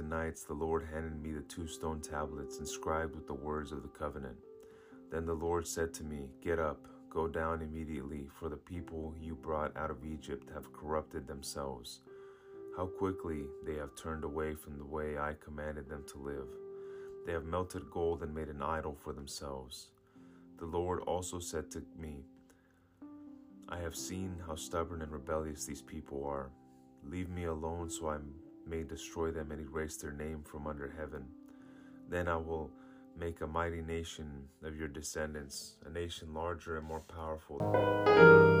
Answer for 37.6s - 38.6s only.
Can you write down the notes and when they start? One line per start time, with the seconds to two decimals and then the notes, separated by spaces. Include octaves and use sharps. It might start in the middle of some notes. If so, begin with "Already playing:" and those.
Already playing: G#2 D#3
37.74 B4
38.06 G#4
38.17 G2 E3 A#4